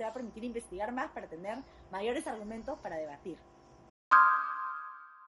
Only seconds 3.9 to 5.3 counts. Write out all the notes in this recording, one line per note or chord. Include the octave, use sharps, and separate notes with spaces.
C6 D6 D#6 F6 G6 G#6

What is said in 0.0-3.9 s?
te va a permitir investigar más para tener mayores argumentos para debatir.